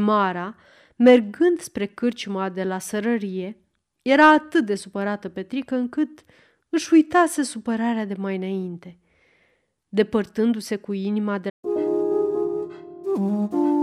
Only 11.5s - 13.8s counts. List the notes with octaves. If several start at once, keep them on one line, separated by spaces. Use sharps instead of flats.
F4 G#4
D#4
F4
G4
F4
G4
G3
G#3
D4 F4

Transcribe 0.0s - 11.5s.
Mara, mergând spre cârciuma de la sărărie, era atât de supărată pe trică încât își uitase supărarea de mai înainte– depărtându-se cu inima de